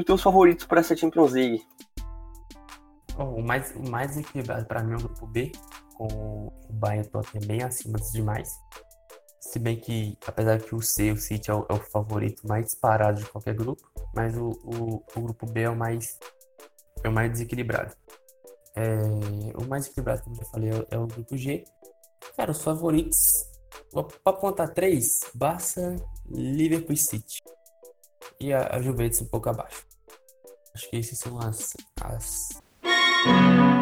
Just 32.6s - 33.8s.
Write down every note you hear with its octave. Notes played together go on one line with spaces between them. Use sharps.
F4 C#6 A#6
C#3 F#3 B3